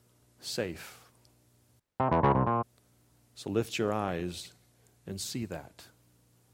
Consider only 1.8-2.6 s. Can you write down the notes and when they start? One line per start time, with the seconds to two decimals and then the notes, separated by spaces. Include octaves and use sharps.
2.00 C3 C4
2.11 E2 E3
2.23 C#2 C#3
2.35 C2 C3
2.47 A#2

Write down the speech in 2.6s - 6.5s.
So lift your eyes and see that.